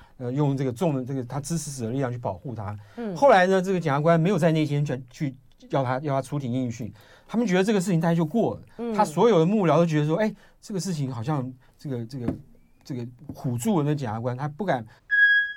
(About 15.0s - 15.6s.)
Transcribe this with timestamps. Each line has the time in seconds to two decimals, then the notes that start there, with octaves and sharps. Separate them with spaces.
15.11 G#6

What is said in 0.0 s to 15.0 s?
呃，用这个众的这个他支持者的力量去保护他，嗯，后来呢，这个检察官没有在那天去去。要他要他出庭应讯，他们觉得这个事情大概就过了。嗯、他所有的幕僚都觉得说，哎，这个事情好像这个这个这个唬住了那检察官，他不敢